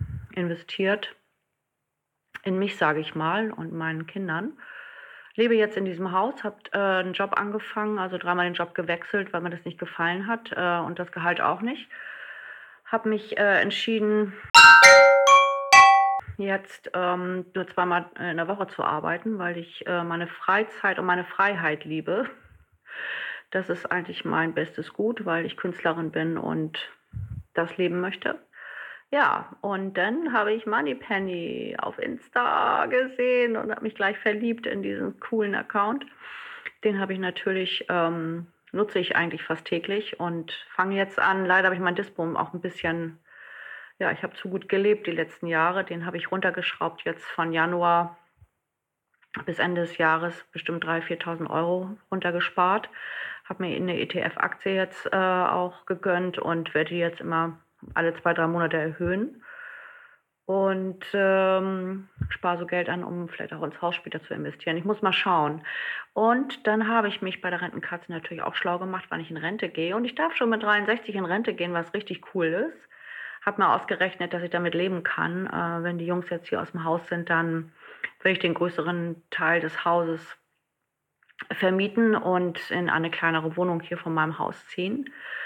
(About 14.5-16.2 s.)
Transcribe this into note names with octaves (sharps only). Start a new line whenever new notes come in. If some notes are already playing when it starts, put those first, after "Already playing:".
A#5 E6 F6 G6
C#5 G5 F6 A#6 C7
C#6 D7
G5 C#6 B6 E7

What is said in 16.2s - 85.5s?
jetzt ähm, nur zweimal in der Woche zu arbeiten, weil ich äh, meine Freizeit und meine Freiheit liebe. Das ist eigentlich mein bestes Gut, weil ich Künstlerin bin und das leben möchte. Ja, und dann habe ich Moneypenny auf Insta gesehen und habe mich gleich verliebt in diesen coolen Account. Den habe ich natürlich, ähm, nutze ich eigentlich fast täglich und fange jetzt an. Leider habe ich mein Dispo auch ein bisschen ja, ich habe zu gut gelebt die letzten Jahre. Den habe ich runtergeschraubt jetzt von Januar bis Ende des Jahres bestimmt 3.000, 4.000 Euro runtergespart. Habe mir eine ETF-Aktie jetzt äh, auch gegönnt und werde die jetzt immer alle zwei, drei Monate erhöhen. Und ähm, spare so Geld an, um vielleicht auch ins Haus später zu investieren. Ich muss mal schauen. Und dann habe ich mich bei der Rentenkatze natürlich auch schlau gemacht, wann ich in Rente gehe. Und ich darf schon mit 63 in Rente gehen, was richtig cool ist habe mal ausgerechnet, dass ich damit leben kann. Äh, wenn die Jungs jetzt hier aus dem Haus sind, dann will ich den größeren Teil des Hauses vermieten und in eine kleinere Wohnung hier von meinem Haus ziehen,